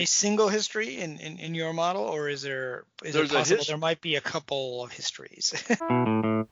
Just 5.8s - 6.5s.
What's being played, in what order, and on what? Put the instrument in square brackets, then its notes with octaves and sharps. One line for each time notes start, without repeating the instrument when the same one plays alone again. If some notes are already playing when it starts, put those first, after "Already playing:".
Already playing: [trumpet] E4
[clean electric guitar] B2
A2
A2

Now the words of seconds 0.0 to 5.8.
Is a single history in, in, in your model, or is there is There's it possible his- there might be a couple of histories?